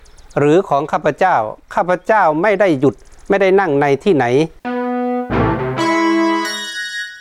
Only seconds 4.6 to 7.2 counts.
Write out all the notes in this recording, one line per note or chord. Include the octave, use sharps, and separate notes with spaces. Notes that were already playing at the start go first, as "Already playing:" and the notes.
B3
A#1 A2 C3 E3 A3 A#3
C3
G#3 E4 B5 C#6
F#6 G#6 A#6